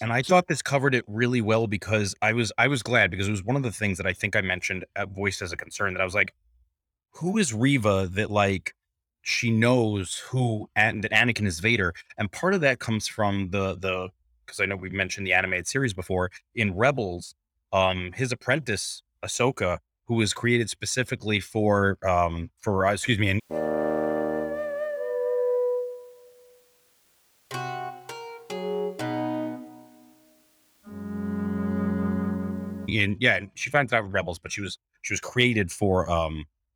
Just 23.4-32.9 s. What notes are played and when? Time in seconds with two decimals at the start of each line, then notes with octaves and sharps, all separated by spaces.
23.51 D#2 D5
24.98 B4
27.51 C3 F#4
28.09 A#4
28.50 F#3 G#4
28.99 B2 B3 D#4
30.87 F#2 G#3